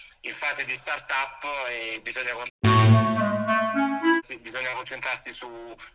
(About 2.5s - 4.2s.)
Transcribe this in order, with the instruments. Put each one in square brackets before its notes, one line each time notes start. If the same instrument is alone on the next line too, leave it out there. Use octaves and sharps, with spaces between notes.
[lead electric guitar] A2 [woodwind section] F#4
[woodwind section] A3
A3
G#3
A3
C#4
E4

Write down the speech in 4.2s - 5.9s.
bisogna concentrarsi su